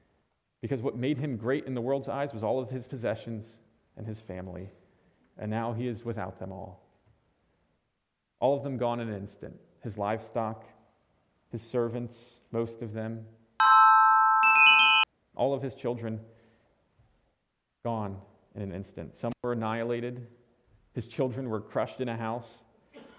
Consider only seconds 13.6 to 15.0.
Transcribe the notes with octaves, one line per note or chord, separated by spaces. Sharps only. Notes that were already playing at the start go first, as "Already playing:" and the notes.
Already playing: A5 C6 E6 G6
E7
D#7
F#7
G7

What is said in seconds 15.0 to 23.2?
all of his children gone in an instant. Some were annihilated, his children were crushed in a house.